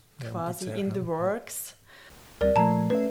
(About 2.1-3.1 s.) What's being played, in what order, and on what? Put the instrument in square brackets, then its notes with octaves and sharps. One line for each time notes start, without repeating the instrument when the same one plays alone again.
[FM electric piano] D2 G3 C4 [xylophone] A#4 D5
[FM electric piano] A#2 F3 A3 [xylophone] A5 A#5
[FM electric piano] A3 C#4 E5 [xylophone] B4